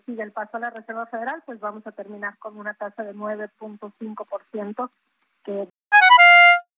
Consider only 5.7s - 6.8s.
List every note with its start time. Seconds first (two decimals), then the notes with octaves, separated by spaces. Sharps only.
5.93 G#5
6.01 F#5
6.10 B5
6.19 F5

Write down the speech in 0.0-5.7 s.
sigue el paso a la Reserva Federal, pues vamos a terminar con una tasa de 9.5%, que